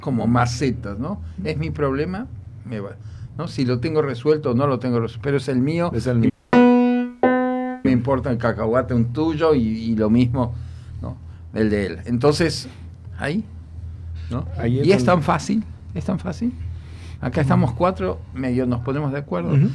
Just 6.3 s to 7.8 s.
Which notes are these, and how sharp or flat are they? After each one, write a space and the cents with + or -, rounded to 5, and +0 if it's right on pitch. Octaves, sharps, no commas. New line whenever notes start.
B3 -15
B3 +45